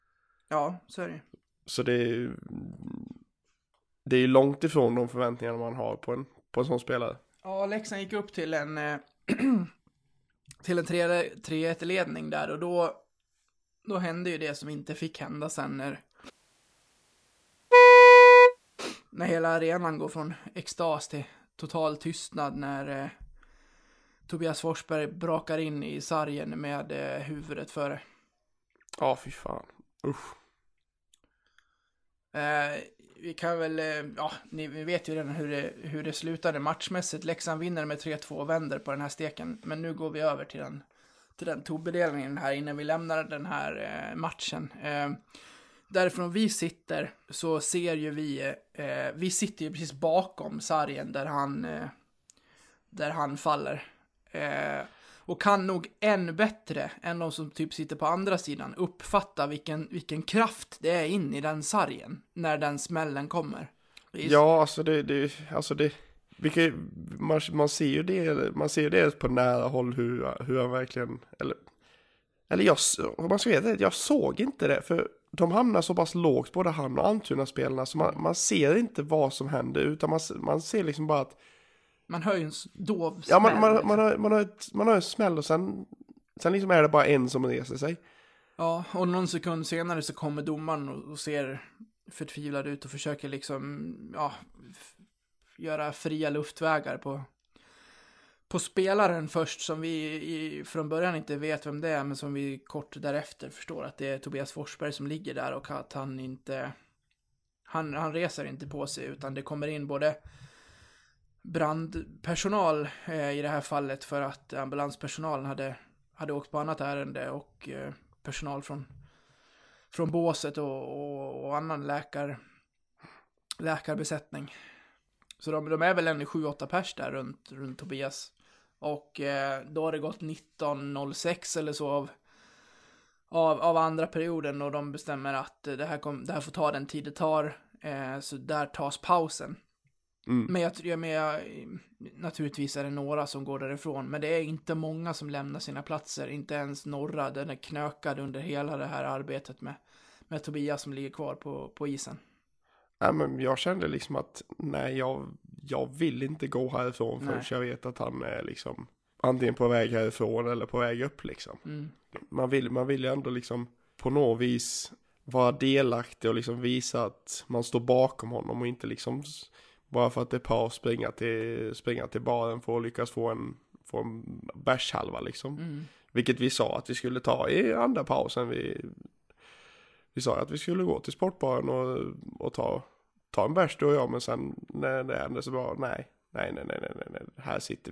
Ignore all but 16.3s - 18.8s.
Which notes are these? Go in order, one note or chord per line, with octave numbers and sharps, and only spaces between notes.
B4